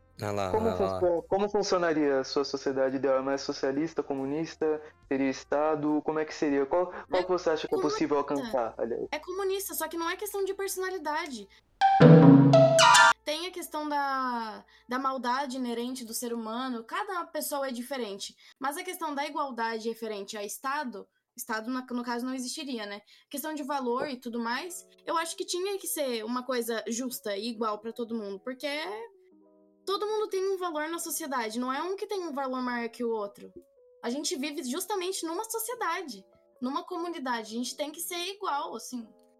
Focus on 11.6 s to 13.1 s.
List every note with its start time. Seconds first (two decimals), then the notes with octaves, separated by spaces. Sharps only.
11.81 G5
12.00 D3 E3 A#3 B3
12.22 C#3
12.53 E5
12.79 A#5 B5 D6 D#6 F6 F#6
12.94 G#5 D6 F6 G6 A6